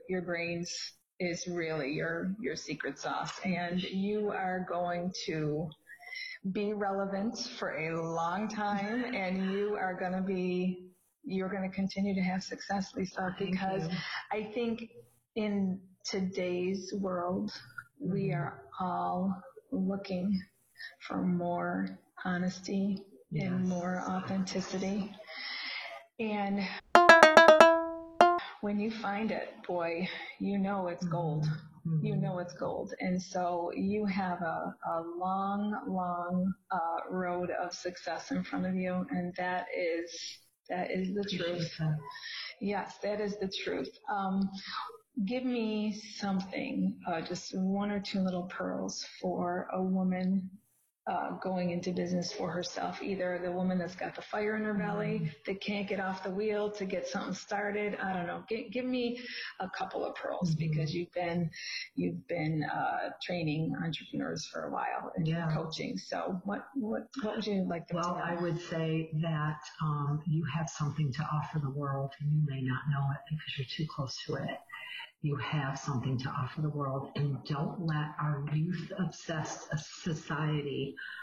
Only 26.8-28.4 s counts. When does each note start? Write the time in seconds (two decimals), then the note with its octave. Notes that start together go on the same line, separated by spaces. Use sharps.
26.95 F4
27.09 E4
27.23 D#4
27.37 E4
27.48 D#4
27.60 E4
28.21 F4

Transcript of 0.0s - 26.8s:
your brains is really your your secret sauce, and you are going to be relevant for a long time, and you are going to be you're going to continue to have success, Lisa, because. I think in today's world we mm-hmm. are all looking for more honesty and more authenticity. And